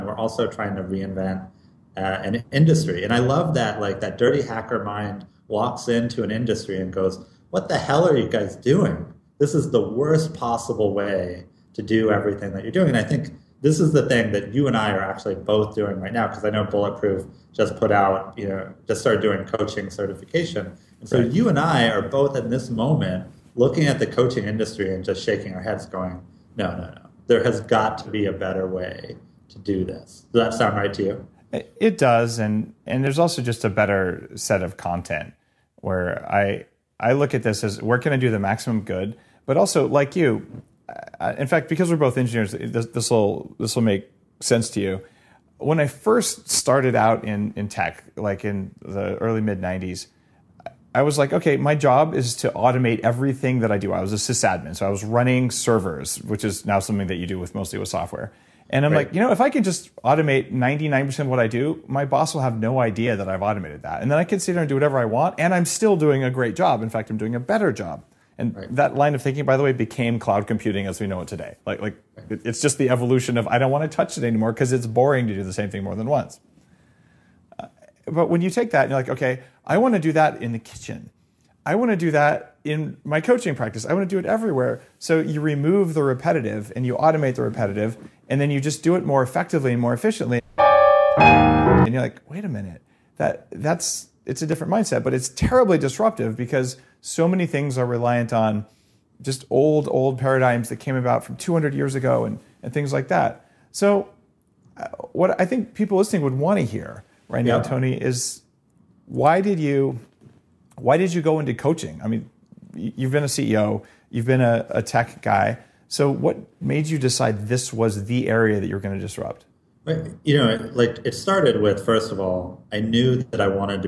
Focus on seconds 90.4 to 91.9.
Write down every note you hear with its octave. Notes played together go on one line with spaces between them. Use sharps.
C#5 D5 G5 G#5 D6
D#2 G#2 G4 F5 G#5 D#7
F1 F#3 A4 B4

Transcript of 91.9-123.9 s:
And you're like, wait a minute, that that's it's a different mindset, but it's terribly disruptive because so many things are reliant on just old, old paradigms that came about from 200 years ago and, and things like that. So, uh, what I think people listening would want to hear right now, Tony, is why did you why did you go into coaching? I mean, you've been a CEO, you've been a, a tech guy. So, what made you decide this was the area that you're going to disrupt? You know, like it started with first of all, I knew that I wanted to